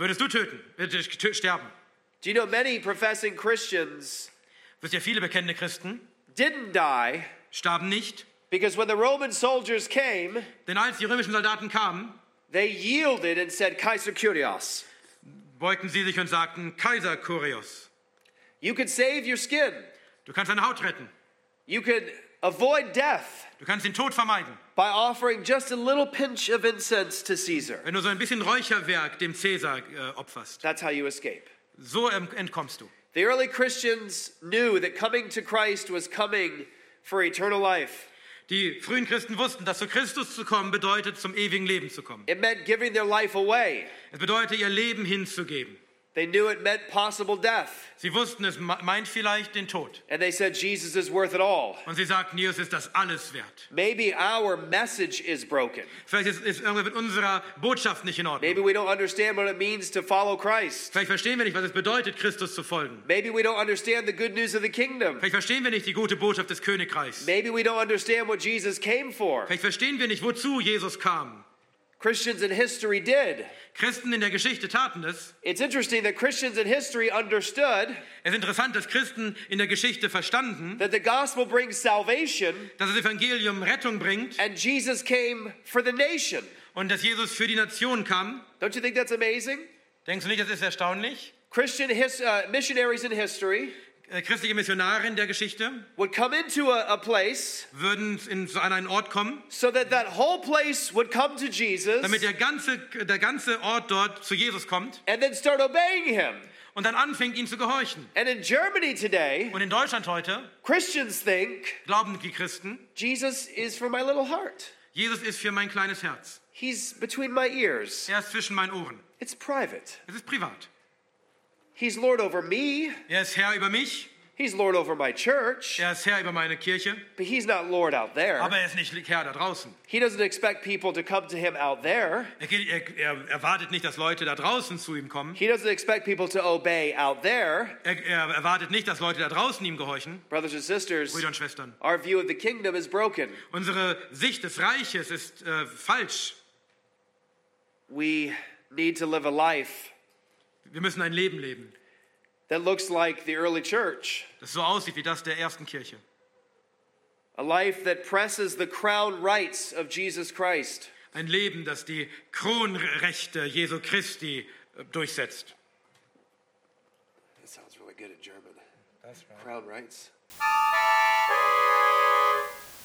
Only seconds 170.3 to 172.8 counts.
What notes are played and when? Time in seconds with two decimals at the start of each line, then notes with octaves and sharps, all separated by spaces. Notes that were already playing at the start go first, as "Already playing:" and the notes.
170.40 A5 D6 D#6 F6
170.73 E5 A5 B5 C#6 D6 F6
171.30 G#4 B4 C#5 D5 G#5 C6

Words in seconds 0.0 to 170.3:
Würdest du töten, würdest du sterben. Do you know many professing Christians Wisst ihr, viele bekennende Christen didn't die starben nicht, because when the Roman soldiers came, denn als die römischen Soldaten kamen, they yielded and said, Kaiser Kyrios. beugten sie sich und sagten, Kaiser Kyrios, You could save your skin. du kannst deine Haut retten, You could avoid death du kannst den Tod vermeiden, by offering just a little pinch of incense to Caesar. wenn du so ein bisschen Räucherwerk dem Cäsar äh, opferst. That's how you escape. So ähm, entkommst du. The early Christians knew that coming to Christ was coming for eternal life. Die frühen Christen wussten, dass zu Christus zu kommen bedeutet, zum ewigen Leben zu kommen. It meant giving their life away. Es bedeutet, ihr Leben hinzugeben. They knew it meant possible death. Sie wussten, es me- meint vielleicht den Tod. And they said, Jesus is worth it all. Und sie sagten, Jesus ist das alles wert. Maybe our message is broken. Vielleicht ist, ist irgendwas mit unserer Botschaft nicht in Maybe Ordnung. we don't understand what it means to follow Christ. Vielleicht verstehen wir nicht, was es bedeutet, Christus zu folgen. Maybe we don't understand the good news of the kingdom. Vielleicht verstehen wir nicht die gute Botschaft des Königreichs. Maybe we don't understand what Jesus came for. Vielleicht verstehen wir nicht, wozu Jesus kam. Christians in history did. Christen in der Geschichte taten das. It's interesting that Christians in history understood Es ist interessant, dass Christen in der Geschichte verstanden, that the gospel brings salvation dass das Evangelium Rettung bringt and Jesus came for the nation. und dass Jesus für die Nation kam. Don't you think that's amazing? Denkst du nicht, das ist erstaunlich? Christian his, uh, missionaries in history Christliche Missionare in der Geschichte would come into a, a place würden in, so an einen Ort kommen, so that that whole place would come to Jesus damit der ganze, der ganze Ort dort zu Jesus kommt and then start obeying him. und dann anfängt, ihn zu gehorchen. And in Germany today, Und in Deutschland heute Christians think glauben die Christen, Jesus is for my little heart. Jesus ist für mein kleines Herz. He's between my ears. Er ist zwischen meinen Ohren. It's private. Es ist privat. He's Lord over me, Er ist Herr über mich, He's Lord over my church, Er ist Herr über meine Kirche, but he's not Lord out there. aber er ist nicht Herr da draußen. He doesn't expect people to come to him out there. Er, er, er erwartet nicht, dass Leute da draußen zu ihm kommen. He doesn't expect people to obey out there. Er, er erwartet nicht, dass Leute da draußen ihm gehorchen. Brothers and sisters, Brüder und Schwestern. our view of the kingdom is broken. Unsere Sicht des Reiches ist äh, falsch. We need to live a life Wir müssen ein Leben leben, that looks like the early church, das so aussieht wie das der ersten Kirche. a life that presses the crown rights of Jesus Christ. Ein Leben, das die Kronrechte Jesu Christi äh, durchsetzt. That sounds really good in German. Crown rights.